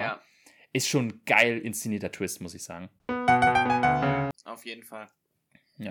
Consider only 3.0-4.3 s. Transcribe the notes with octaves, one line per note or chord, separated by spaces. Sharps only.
B3
B2 F#5
F#5
B2
G5
B3 G#5
D2 F#5
C#3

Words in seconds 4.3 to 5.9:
Auf jeden Fall. Ja.